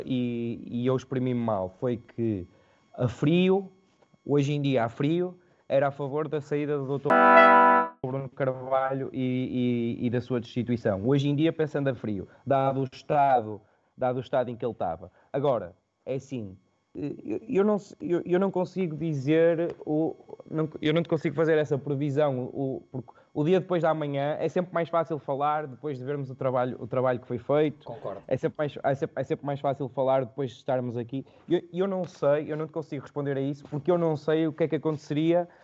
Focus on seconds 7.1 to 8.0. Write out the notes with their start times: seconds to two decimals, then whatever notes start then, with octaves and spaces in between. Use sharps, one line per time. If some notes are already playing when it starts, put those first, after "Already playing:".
Already playing: G3 B3 E4
7.32 E5